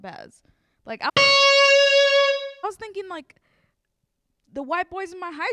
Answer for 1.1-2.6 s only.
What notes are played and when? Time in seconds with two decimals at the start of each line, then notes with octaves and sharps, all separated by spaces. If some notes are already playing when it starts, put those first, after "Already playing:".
1.17 C#5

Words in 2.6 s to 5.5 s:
was thinking like the white boys in my high